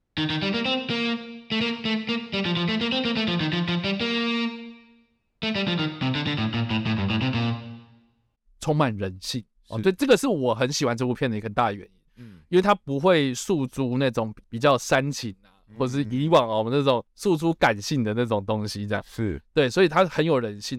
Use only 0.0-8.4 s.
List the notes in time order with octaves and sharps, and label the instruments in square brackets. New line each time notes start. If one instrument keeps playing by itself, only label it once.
[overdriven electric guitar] D#3
D#3
G3
A#3
C4
A#3
A3
A#3
A3
A#3
G3
F3
F3
A3
A#3
C4
A#3
A3
F3
D#3
F3
F3
G3
A#3
A3
G3
F3
D#3
C3
D3
D3
A2
A#2
A2
A2
G2
A2
C3
A#2